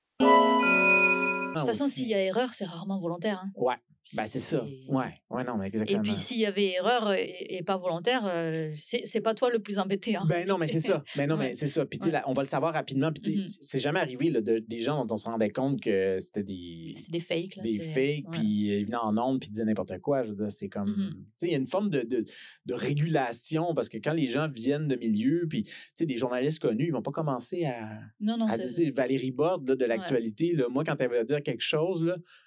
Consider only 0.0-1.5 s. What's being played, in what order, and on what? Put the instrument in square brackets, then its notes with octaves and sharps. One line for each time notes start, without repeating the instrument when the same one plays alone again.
[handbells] A#3 A5 F#6 [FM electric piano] C4 G#4 D5 [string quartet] E5 B5
[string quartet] F#3 [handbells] B5 F6 [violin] D#7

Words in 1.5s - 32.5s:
De toute façon, s'il y a erreur, c'est rarement volontaire. hein. Ouais, ben, c'est ça. Ouais, ouais, non, mais Et exactement. puis, s'il y avait erreur et, et pas volontaire, euh, c'est pas toi le plus embêté. Hein. Ben non, mais c'est ça. Ben non, Ouais. mais c'est ça. Puis, tu sais, Ouais. là, on va le savoir rapidement. Puis, Mhm. c'est jamais arrivé là, de, des gens dont on se rendait compte que c'était des, C'est des fakes. Là, des fakes, puis euh, ils venaient en ondes, puis ils disaient n'importe quoi. Je veux dire, c'est comme. Mhm. Tu sais, il y a une forme de, de, de régulation parce que quand les gens viennent de milieux, puis, tu sais, des journalistes connus, ils vont pas commencer à. Non, non, à Valérie Borde là, de l'actualité, moi, quand elle va dire quelque chose, là,